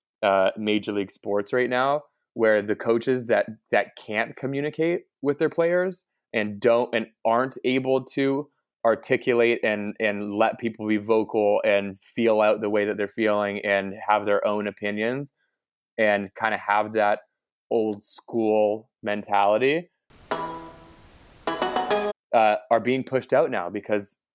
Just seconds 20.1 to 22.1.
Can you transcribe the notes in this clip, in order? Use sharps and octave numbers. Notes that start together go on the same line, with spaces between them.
E3 E4
E3 E4
F#3 F#4
F#3 F#4
G#3 G#4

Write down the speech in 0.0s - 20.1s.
uh, major league sports right now where the coaches that that can't communicate with their players and don't and aren't able to articulate and and let people be vocal and feel out the way that they're feeling and have their own opinions and kind of have that old school mentality